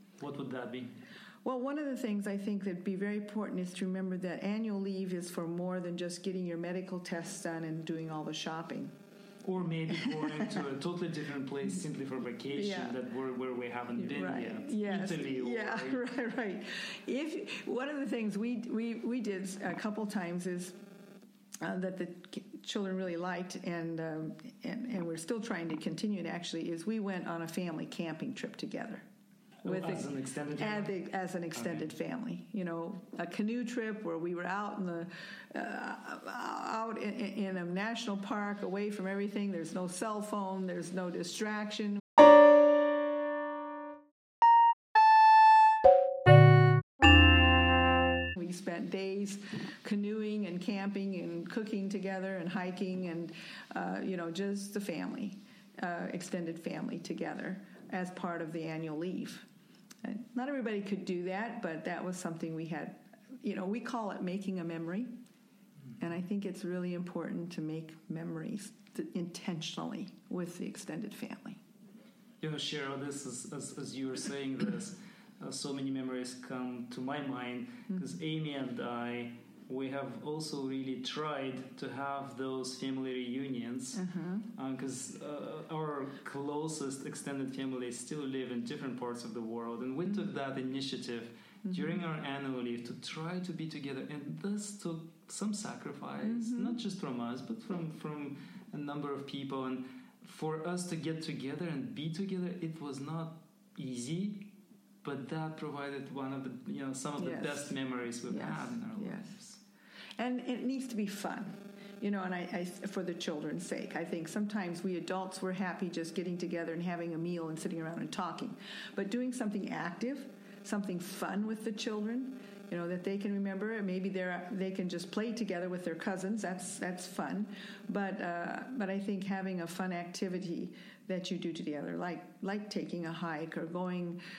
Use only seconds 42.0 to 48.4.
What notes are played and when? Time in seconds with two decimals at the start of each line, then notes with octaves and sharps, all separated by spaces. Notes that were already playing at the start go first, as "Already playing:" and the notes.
42.18 D4 C#5 D5 A#5
44.42 A#5
44.96 A5
45.84 C5 C#5 F#5
46.26 A#2 D3 F#4 D5
47.02 E2 F3 C4 D4 A6 E7 F7